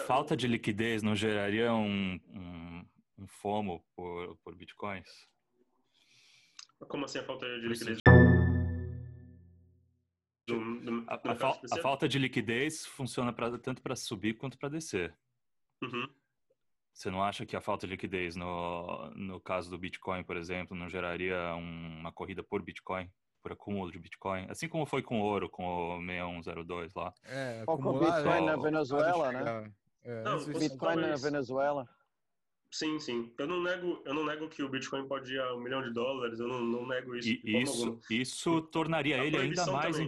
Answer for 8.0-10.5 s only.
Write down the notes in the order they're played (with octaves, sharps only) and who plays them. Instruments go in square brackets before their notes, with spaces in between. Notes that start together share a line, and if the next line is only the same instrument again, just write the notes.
[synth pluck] F2 B2 A6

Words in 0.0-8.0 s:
a falta de liquidez não geraria um, um, um FOMO por, por bitcoins? Como assim a falta de liquidez?